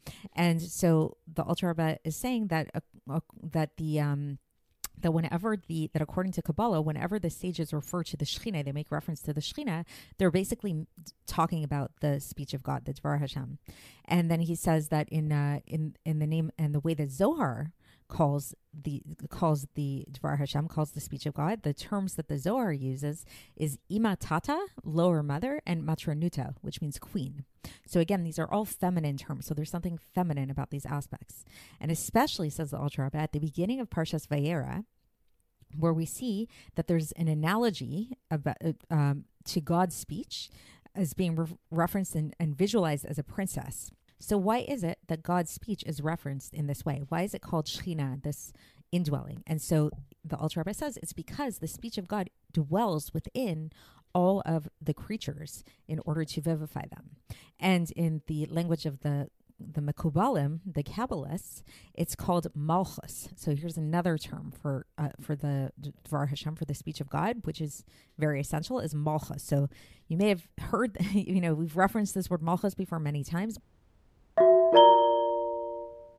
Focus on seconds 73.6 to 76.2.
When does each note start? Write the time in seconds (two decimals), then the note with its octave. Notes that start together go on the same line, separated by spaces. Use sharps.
74.38 F#4 E5
74.72 F4 A#4 D5 A#5 G7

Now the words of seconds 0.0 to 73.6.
And so the Alter Rebbe is saying that uh, uh, that the um, that whenever the that according to Kabbalah, whenever the sages refer to the Shechina, they make reference to the Shechina, they're basically talking about the speech of God, the Dvar Hashem. And then he says that in uh, in in the name and the way that Zohar calls the calls the Dvar Hashem calls the speech of God. The terms that the Zohar uses is imatata, lower mother, and matronuta, which means queen. So again, these are all feminine terms. So there's something feminine about these aspects, and especially says the Alter Rebbe at the beginning of Parshas Vayera, where we see that there's an analogy about um, to God's speech as being re- referenced and, and visualized as a princess. So, why is it that God's speech is referenced in this way? Why is it called Shechina, this indwelling? And so the Alter Rebbe says it's because the speech of God dwells within all of the creatures in order to vivify them. And in the language of the the Mekubalim, the Kabbalists, it's called Malchus. So here's another term for uh, for the Dvar Hashem for the speech of God, which is very essential, is Malchus. So you may have heard, you know, we've referenced this word Malchus before many times.